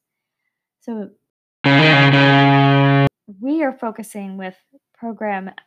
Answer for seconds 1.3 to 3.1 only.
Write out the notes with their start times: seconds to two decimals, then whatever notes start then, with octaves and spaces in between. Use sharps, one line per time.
1.66 C#3
1.79 D#3
1.93 C#3
2.13 C#3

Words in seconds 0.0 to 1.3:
So